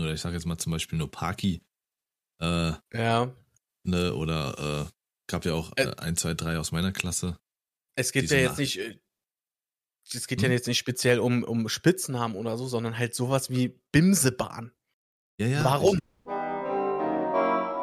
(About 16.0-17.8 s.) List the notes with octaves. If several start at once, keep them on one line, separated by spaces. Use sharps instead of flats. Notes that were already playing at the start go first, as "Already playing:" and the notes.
E3 G3 B3 D#4 G4
D3 G3 C4
F#2 D#3 F#3 A#3 D#4
F#3 A#3 C#4 E4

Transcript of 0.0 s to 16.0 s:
Oder ich sage jetzt mal zum Beispiel nur Parky. Äh, ja. Ne, oder äh, gab ja auch äh, ein, zwei, drei aus meiner Klasse. Es geht ja jetzt nicht, äh, es geht ja jetzt nicht speziell um, um Spitznamen oder so, sondern halt sowas wie Bimsebahn. Ja, ja. Warum?